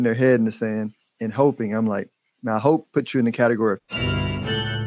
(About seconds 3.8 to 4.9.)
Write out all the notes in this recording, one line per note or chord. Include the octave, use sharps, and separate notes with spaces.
G1 C2 B2 E4 F6
C#2 A2 A4 F#6 G6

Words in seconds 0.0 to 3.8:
their head in the sand and hoping. I'm like, now hope puts you in the category of